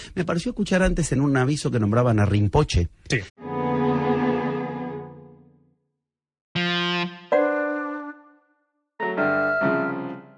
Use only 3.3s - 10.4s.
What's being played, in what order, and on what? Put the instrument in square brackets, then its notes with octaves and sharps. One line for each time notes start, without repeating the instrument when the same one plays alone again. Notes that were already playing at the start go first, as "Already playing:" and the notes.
[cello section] F2 D3 A#3 B3 G#4
[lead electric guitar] F3
[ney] D4 [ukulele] B4 C5 [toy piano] D5 F#5
[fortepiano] F#3 A3 [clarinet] A#5
[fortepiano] G2 D3 [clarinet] E5 [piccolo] F6
[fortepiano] C2 C#3 F3